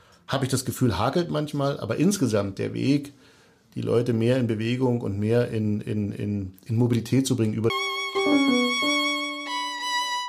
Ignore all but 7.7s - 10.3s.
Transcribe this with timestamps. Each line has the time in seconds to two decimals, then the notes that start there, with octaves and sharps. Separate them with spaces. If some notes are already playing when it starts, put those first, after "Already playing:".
Already playing: G4 C#6
8.15 G4 C#6
8.26 D4
8.32 C#4
8.48 B3
8.82 D4
9.47 B5
9.81 B5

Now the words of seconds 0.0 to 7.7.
habe ich das Gefühl, hakelt manchmal, aber insgesamt der Weg, die Leute mehr in Bewegung und mehr in, in, in, in Mobilität zu bringen über